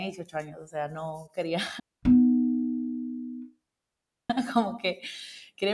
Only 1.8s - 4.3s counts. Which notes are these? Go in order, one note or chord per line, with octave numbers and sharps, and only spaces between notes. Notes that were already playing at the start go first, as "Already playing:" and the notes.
B3 D#4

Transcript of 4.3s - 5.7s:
como que, quería